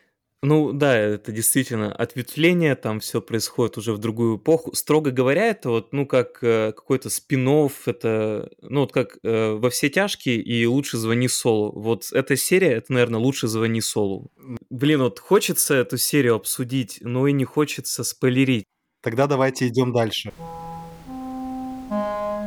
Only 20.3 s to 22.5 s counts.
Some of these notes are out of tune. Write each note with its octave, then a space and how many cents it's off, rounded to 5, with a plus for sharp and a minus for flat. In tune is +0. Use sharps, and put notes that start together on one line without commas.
E3 +5
C4 -15
G#3 +0